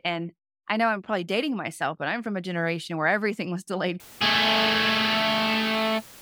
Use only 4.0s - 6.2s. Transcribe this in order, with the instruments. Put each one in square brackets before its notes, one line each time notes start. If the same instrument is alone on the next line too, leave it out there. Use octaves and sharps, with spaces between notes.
[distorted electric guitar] A3 G#4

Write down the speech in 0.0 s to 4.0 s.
And I know I'm probably dating myself, but I'm from a generation where everything was delayed